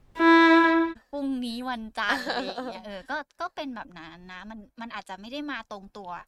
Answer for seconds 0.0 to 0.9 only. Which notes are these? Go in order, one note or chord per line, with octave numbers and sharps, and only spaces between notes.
E4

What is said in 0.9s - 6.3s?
พรุ่งนี้วันจันทร์อะไรอย่างเงี้ยเออก็ก็เป็นแบบนั้นนะมันมันอาจจะไม่ได้มาตรงตัว